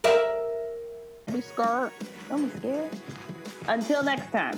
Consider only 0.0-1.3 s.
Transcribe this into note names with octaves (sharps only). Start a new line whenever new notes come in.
A#4 D5 E5